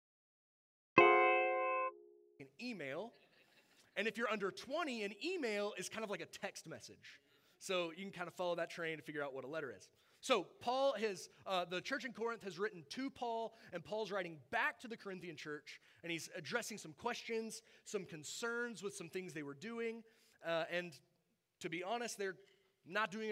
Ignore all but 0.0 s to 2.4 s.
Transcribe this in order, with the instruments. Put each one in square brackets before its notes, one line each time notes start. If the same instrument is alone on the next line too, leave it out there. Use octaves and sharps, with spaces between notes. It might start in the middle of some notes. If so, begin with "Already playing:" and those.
[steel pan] F4 G#4 A4 [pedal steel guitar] C5 F#5